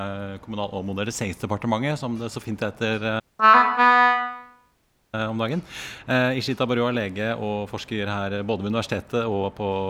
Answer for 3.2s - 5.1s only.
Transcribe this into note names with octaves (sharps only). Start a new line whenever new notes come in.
A3
B3
B3